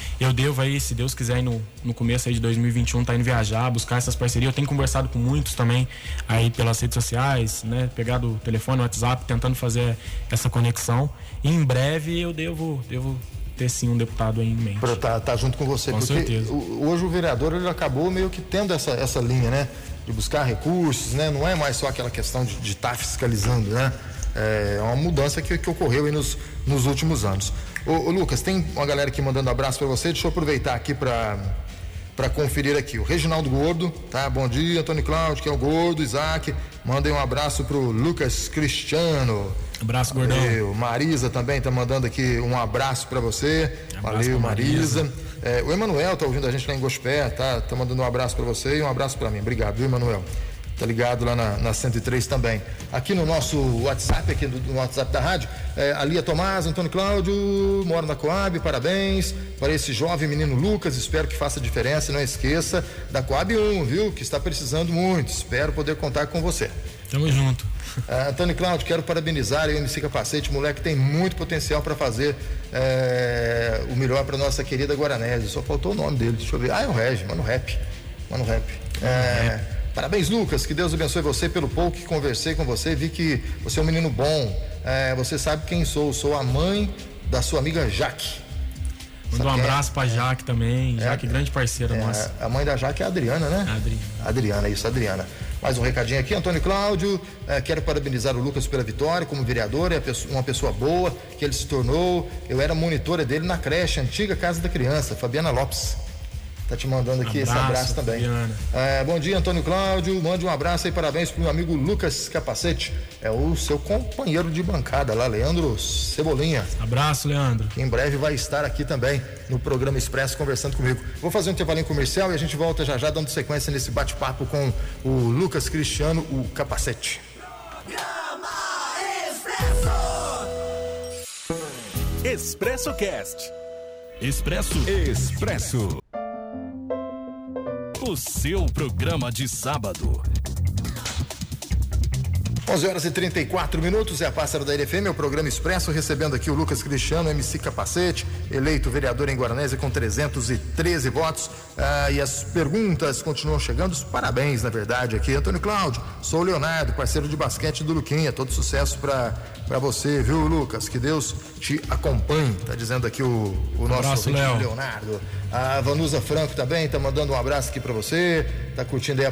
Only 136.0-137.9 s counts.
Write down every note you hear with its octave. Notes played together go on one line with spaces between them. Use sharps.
A3 D5 F5
A3
F2
F2
C4 C5 E5
C4
C4
F2
C5
B2 B4 D5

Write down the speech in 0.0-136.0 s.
eu devo aí, se Deus quiser, no, no começo aí de 2021 tá indo viajar, buscar essas parcerias. Eu tenho conversado com muitos também aí pelas redes sociais, né, pegado o telefone, o WhatsApp, tentando fazer essa conexão. E em breve eu devo devo ter sim um deputado em mente. Para estar tá, tá junto com você. Com porque certeza. hoje o vereador ele acabou meio que tendo essa, essa linha, né? De buscar recursos, né? Não é mais só aquela questão de estar tá fiscalizando, né? É uma mudança que, que ocorreu aí nos, nos últimos anos. Ô, ô Lucas, tem uma galera aqui mandando abraço para você. Deixa eu aproveitar aqui para para conferir aqui. O Reginaldo Gordo, tá? Bom dia, Antônio Cláudio, que é o Gordo, Isaac. Mandem um abraço pro Lucas Cristiano. Abraço, Gordão. Valeu. Marisa também tá mandando aqui um abraço para você. Um Valeu, Marisa. Marisa. É, o Emanuel tá ouvindo a gente lá em Gospé, tá? Tá mandando um abraço para você e um abraço para mim. Obrigado, viu, Emanuel? tá ligado lá na, na 103 também. Aqui no nosso WhatsApp, aqui no, no WhatsApp da rádio, é, a Lia Tomás, Antônio Cláudio, mora na Coab, parabéns para esse jovem menino Lucas, espero que faça diferença, não esqueça da Coab 1, viu, que está precisando muito, espero poder contar com você. Tamo junto. Uh, Antônio Cláudio, quero parabenizar o MC Capacete, moleque tem muito potencial para fazer é, o melhor para nossa querida Guaranese. Só faltou o nome dele, deixa eu ver. Ah, é o Regi, mano rap. Mano rap. É, Parabéns, Lucas. Que Deus abençoe você pelo pouco que conversei com você. Vi que você é um menino bom. É, você sabe quem sou. Sou a mãe da sua amiga Jaque. Manda um abraço é? pra Jaque também. É, Jaque, grande parceira é, nossa. A mãe da Jaque é a Adriana, né? Adriana. Adriana, isso, Adriana. Mais um recadinho aqui, Antônio Cláudio. É, quero parabenizar o Lucas pela vitória como vereador. É uma pessoa boa que ele se tornou. Eu era monitora dele na creche, antiga Casa da Criança, Fabiana Lopes. Tá te mandando aqui abraço, esse abraço também. É, bom dia, Antônio Cláudio. Mande um abraço e parabéns pro meu amigo Lucas Capacete. É o seu companheiro de bancada lá, Leandro Cebolinha. Abraço, Leandro. Que em breve vai estar aqui também no programa Expresso conversando comigo. Vou fazer um intervalinho comercial e a gente volta já já dando sequência nesse bate-papo com o Lucas Cristiano, o Capacete. Expresso Cast Expresso. Expresso.